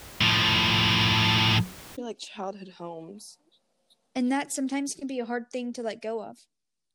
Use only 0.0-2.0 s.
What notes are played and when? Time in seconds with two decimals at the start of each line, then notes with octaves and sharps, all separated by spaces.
0.21 A2 F3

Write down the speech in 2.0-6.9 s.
And- like childhood homes. And that sometimes can be a hard thing to let go of.